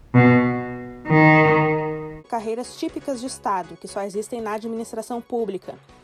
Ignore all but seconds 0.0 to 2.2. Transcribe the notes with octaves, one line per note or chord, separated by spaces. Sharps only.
B2
D#3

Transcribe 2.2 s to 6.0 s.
carreiras típicas de Estado, que só existem na administração pública.